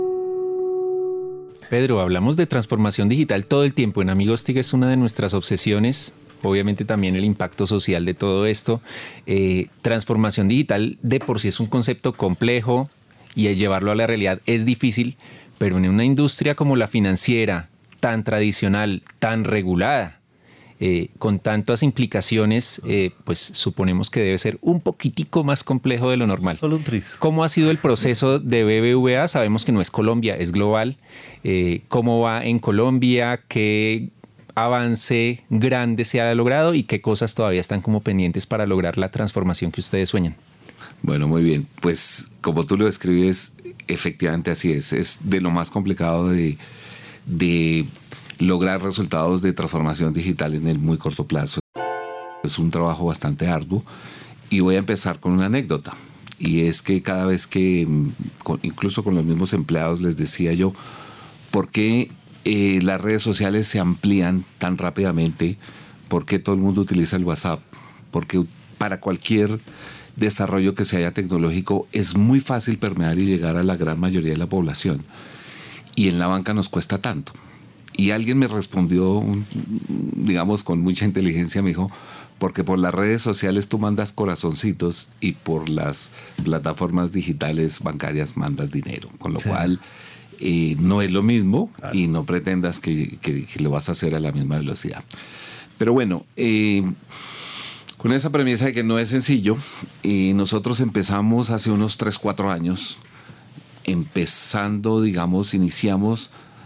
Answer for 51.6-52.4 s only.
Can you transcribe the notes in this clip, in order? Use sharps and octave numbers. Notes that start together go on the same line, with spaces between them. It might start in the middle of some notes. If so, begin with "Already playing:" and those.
F4 A4 C5 F#5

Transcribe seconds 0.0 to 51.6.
Pedro, hablamos de transformación digital todo el tiempo. En Amigos TIC es una de nuestras obsesiones obviamente también el impacto social de todo esto. Eh, transformación digital de por sí es un concepto complejo y llevarlo a la realidad es difícil, pero en una industria como la financiera, tan tradicional, tan regulada, eh, con tantas implicaciones, eh, pues suponemos que debe ser un poquitico más complejo de lo normal. Solo un tris. ¿Cómo ha sido el proceso de BBVA? Sabemos que no es Colombia, es global. Eh, ¿Cómo va en Colombia? ¿Qué avance grande se ha logrado y qué cosas todavía están como pendientes para lograr la transformación que ustedes sueñan? Bueno, muy bien. Pues como tú lo describes, efectivamente así es. Es de lo más complicado de de lograr resultados de transformación digital en el muy corto plazo.